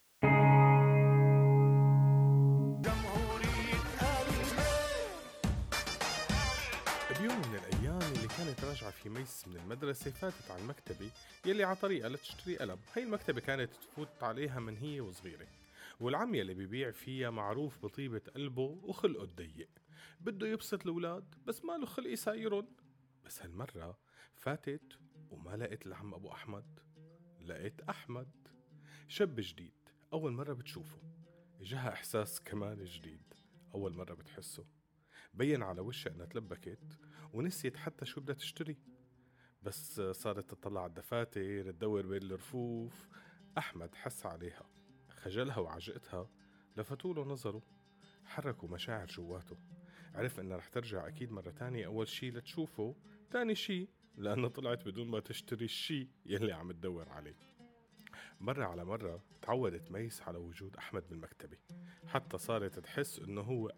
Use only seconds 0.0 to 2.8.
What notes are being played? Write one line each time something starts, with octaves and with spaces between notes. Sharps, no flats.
C#3 G#3 D#4 G#4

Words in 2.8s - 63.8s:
جمهورية قلبي. بيوم من الأيام اللي كانت راجعة في ميس من المدرسة فاتت على المكتبة يلي على طريقها لتشتري قلم. هاي المكتبة كانت تفوت عليها من هي وصغيرة. والعم يلي بيبيع فيها معروف بطيبة قلبه وخلقه الضيق. بده يبسط الأولاد بس ما له خلق يسايرن. بس هالمرة فاتت وما لقيت العم أبو أحمد. لقيت أحمد شاب جديد أول مرة بتشوفه. إجاها إحساس كمان جديد أول مرة بتحسه. بين على وشها أنها تلبكت ونسيت حتى شو بدها تشتري. بس صارت تطلع على الدفاتر تدور بين الرفوف. أحمد حس عليها. خجلها وعجقتها لفتوا له نظره حركوا مشاعر جواته. عرف إنها رح ترجع أكيد مرة تانية. أول شي لتشوفه تاني شي لأنها طلعت بدون ما تشتري الشي يلي عم تدور عليه. مرة على مرة تعودت ميس على وجود أحمد بالمكتبة. حتى صارت تحس إنه هو